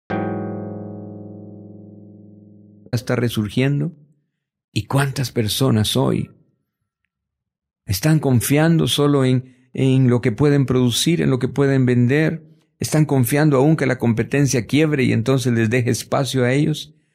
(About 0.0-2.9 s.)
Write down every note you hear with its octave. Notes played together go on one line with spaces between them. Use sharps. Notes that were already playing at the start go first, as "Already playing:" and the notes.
G#2 E3 F#3 G5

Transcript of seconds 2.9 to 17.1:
está resurgiendo. ¿Y cuántas personas hoy están confiando solo en, en lo que pueden producir, en lo que pueden vender? ¿Están confiando aún que la competencia quiebre y entonces les deje espacio a ellos?